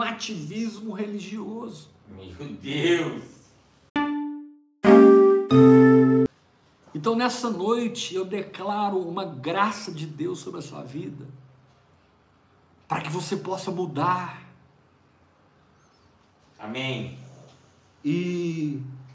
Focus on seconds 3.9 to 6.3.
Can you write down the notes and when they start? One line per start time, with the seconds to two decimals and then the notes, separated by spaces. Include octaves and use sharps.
3.96 D4
4.85 G#3 A#3 C#4 G4
5.51 C3 A4 D#6